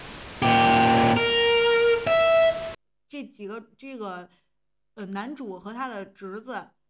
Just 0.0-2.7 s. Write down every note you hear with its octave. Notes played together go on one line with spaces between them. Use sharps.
A#2 G4
A#4
E5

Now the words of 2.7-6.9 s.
这几个这个呃男主和他的侄子